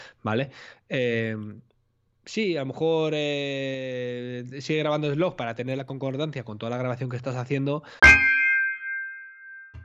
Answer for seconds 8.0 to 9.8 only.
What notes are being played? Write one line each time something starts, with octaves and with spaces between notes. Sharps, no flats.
G6 C7 D7 D#7